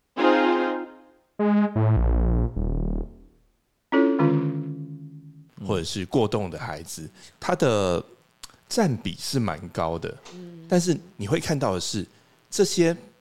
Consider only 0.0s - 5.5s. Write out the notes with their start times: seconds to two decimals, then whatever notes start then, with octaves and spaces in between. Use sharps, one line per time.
0.17 C4 D#4 F4 G#4 C5
1.39 G#3
1.75 A2
1.97 A#1
2.56 D#1
3.92 C#4 D4 E4 F4 A4 C#5
4.19 D3 D#3 G#3 C#4 F4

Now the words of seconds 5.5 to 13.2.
或者是过动的孩子，他的。占比是蛮高的，但是你会看到的是，这些